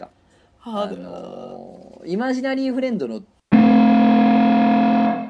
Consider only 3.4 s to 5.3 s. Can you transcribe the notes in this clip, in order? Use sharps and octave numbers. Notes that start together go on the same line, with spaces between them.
A3 C4